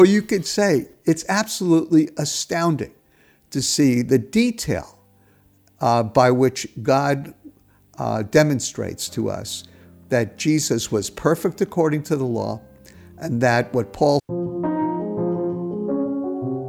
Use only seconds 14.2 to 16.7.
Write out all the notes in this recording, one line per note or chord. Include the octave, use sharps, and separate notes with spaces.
F3
F3
D#4
F3
G#3
F3
F3
F3
G#3
C#4
C#4
F#4
C3